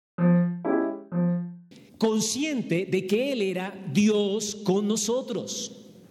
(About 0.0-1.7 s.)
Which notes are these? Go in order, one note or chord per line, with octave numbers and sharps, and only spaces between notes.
F3
G#3 C#4 E4 G4
F3